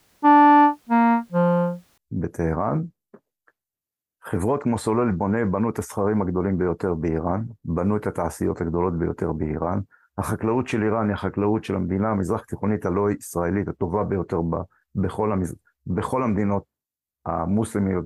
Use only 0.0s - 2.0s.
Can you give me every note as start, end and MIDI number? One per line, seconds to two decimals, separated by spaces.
0.24 0.66 62
0.89 1.16 58
1.32 1.73 53